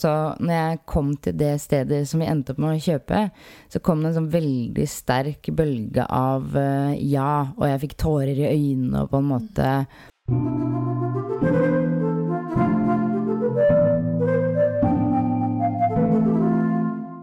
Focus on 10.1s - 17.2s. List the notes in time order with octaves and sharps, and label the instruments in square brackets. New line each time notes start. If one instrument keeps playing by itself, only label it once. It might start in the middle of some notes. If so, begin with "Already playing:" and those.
[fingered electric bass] B2 B3 D4 [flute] F4
[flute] E4
E4
F4
F4
F4
G4
A4
[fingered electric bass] E3 B3 D4 [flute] C5
[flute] B4
C5
A4
F4
E4
[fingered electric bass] C3 F3 A3 D4 [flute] F4
[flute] F4
G4
A4
B4
D5
[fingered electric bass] A2 E3 B3
[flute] B4
C5
D5
[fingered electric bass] A2 F3 B3 D4 [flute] G5
[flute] G5
G5
F5
F5
A4
[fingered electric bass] E3 A3 C4 [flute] B4
[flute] A4
G4
E4
F4